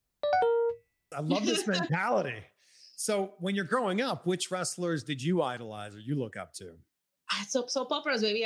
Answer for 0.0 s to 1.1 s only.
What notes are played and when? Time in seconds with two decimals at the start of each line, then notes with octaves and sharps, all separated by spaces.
0.23 D5
0.33 F#5
0.42 A#4